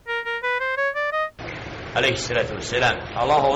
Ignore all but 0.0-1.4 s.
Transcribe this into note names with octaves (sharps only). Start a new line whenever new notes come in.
A#4
A#4
B4
C5
C#5
D5
D#5